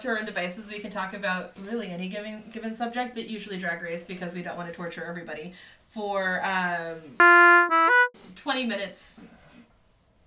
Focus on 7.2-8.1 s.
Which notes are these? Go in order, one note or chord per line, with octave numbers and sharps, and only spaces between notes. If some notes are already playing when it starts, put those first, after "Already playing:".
Already playing: F4
E4
B4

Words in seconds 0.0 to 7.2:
to our own devices, we can talk about really any given given subject, but usually Drag Race because we don't want to torture everybody for um,